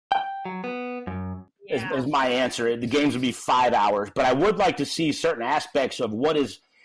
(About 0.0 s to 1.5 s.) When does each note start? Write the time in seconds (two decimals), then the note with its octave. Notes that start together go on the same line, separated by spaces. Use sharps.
0.12 G5
0.45 F#3
0.64 B3
1.07 F#2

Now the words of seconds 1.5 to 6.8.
yeah. is, is my answer. The games would be five hours, but I would like to see certain aspects of what is